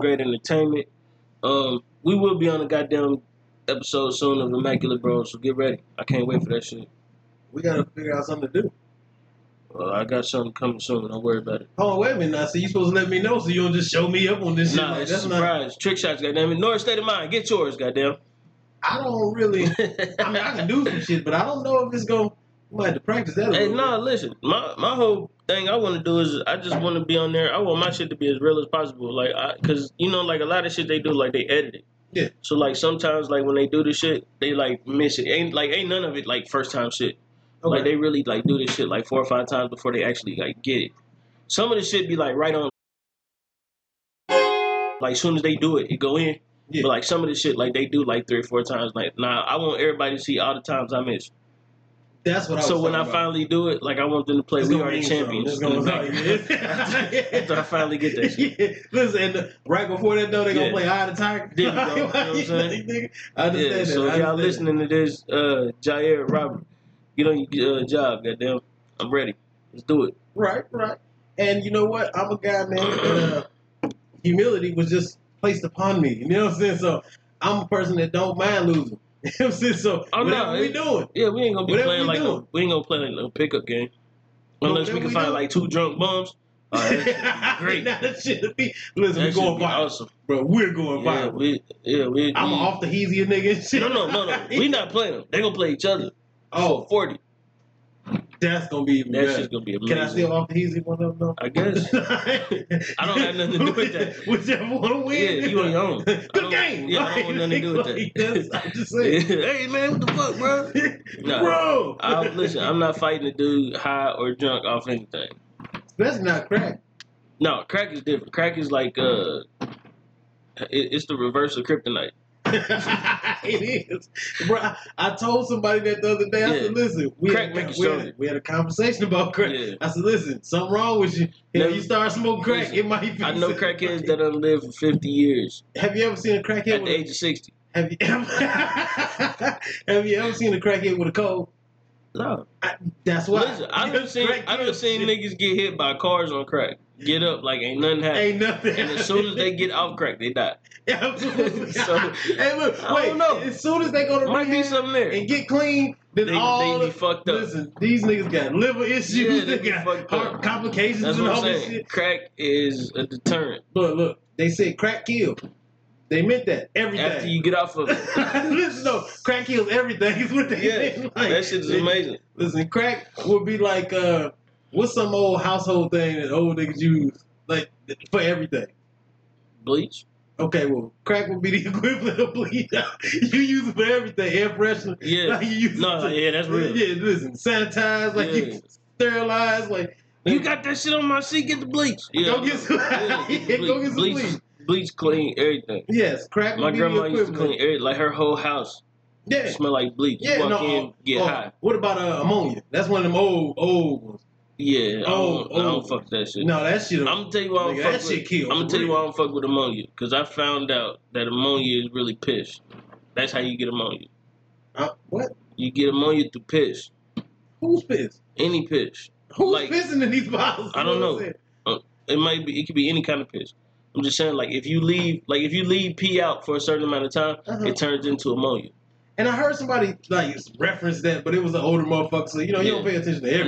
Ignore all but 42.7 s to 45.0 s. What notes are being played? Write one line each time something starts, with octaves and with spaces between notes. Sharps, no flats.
F#4 G#4 C5